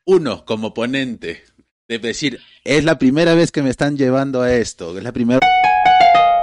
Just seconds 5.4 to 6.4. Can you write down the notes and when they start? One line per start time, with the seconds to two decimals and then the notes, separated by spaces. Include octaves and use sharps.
5.42 F#5
5.64 G#5
5.85 F#5
6.00 F5
6.15 D#5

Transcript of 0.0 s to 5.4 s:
Uno, como ponente, de decir, es la primera vez que me están llevando a esto, es la primera